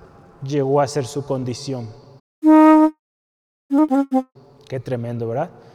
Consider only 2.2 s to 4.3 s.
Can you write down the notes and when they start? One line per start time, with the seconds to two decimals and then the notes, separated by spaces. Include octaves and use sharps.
2.44 D#4
3.71 C#4
3.78 D#4
3.90 C4
3.95 C#4
4.12 C4